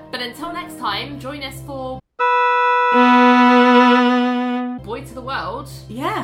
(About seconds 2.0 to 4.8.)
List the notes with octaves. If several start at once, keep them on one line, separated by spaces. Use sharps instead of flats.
B4 E6
B3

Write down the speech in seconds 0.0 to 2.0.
but until next time, join us for